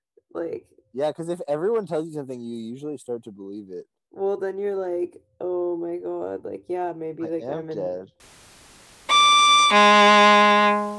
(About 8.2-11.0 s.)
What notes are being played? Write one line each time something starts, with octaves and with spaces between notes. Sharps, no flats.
D6
G#3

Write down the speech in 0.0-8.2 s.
Like, Yeah, because if everyone tells you something, you usually start to believe it. Well, then you're like, oh my god, like yeah, maybe I like I'm in dead.